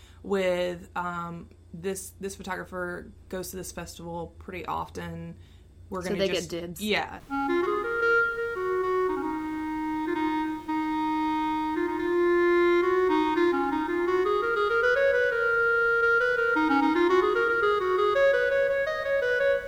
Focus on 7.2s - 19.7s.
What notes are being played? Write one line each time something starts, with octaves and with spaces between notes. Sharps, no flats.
C#4
F4
F#4
G#4
A#4
A#4
A#4
F#4
F#4
D#4
C#4
D#4
F4
D#4
D#4
F4
D#4
F4
F#4
D#4
F4
C#4
D#4
F4
F#4
G#4
A#4
G#4
A#4
B4
C#5
B4
A#4
A#4
B4
A#4
D#4
C#4
D#4
F4
F#4
G#4
A#4
A#4
G#4
F#4
G#4
C#5
B4
C#5
C#5
D#5
C#5
B4
C#5